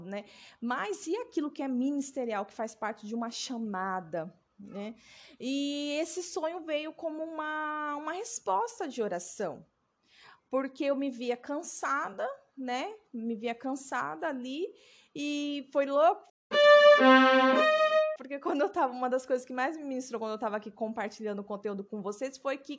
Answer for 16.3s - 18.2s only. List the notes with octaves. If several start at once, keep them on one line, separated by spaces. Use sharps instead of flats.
D5
C4
D#5